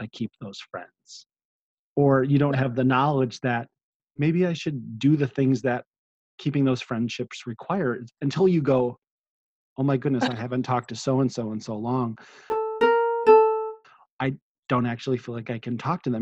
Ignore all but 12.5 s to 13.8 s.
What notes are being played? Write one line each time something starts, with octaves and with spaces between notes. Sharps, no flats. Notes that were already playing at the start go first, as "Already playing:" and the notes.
Already playing: A4
A#4
A4